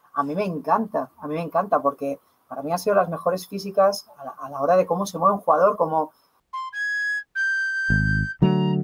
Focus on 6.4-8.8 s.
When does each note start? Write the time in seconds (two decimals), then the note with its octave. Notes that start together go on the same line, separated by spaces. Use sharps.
6.53 C6
6.73 G#6
7.35 G6
7.90 G#1
8.42 D3 F#3 A3 A#5